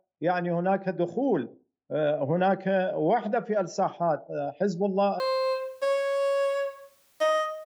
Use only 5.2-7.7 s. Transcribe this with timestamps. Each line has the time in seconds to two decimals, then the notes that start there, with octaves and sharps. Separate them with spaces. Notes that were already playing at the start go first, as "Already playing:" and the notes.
Already playing: C5
5.82 C#5
7.20 D#5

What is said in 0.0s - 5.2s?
يعني هناك دخول هناك وحدة في الساحات. حزب الله